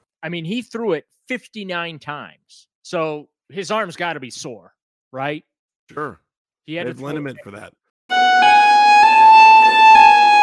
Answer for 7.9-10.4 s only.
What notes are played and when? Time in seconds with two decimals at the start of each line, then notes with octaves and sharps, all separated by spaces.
8.11 F#5
8.42 G#5
9.03 A5
9.64 A5
9.94 G#5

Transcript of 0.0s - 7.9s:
I mean, he threw it 59 times, so his arms got to be sore, right? Sure. He had liniment for that,